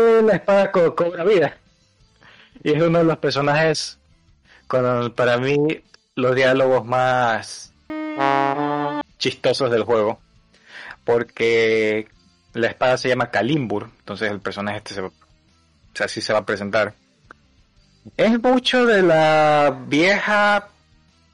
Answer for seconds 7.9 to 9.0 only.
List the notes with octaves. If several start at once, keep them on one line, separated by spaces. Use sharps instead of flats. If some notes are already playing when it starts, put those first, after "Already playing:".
Already playing: D#4
C#3
D3 D4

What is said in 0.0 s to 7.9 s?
la espada co- cobra vida. Y es uno de los personajes con, para mí, los diálogos más